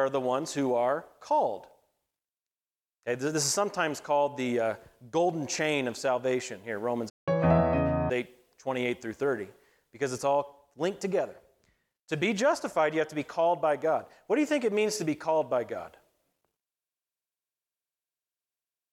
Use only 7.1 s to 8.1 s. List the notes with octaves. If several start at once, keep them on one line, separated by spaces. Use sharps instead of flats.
E3 C#5
E2 D#5
E5
E2
C#3 D#5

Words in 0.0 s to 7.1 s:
are the ones who are called. Okay, this is sometimes called the uh, golden chain of salvation here, Romans